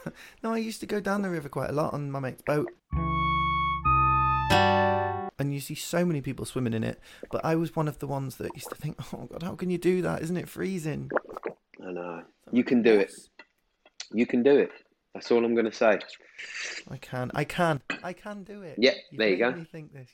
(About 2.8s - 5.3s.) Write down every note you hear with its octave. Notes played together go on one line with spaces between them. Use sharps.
C#2 E3 C#6
C2 A5 D#6
G2 G3 F#4 D5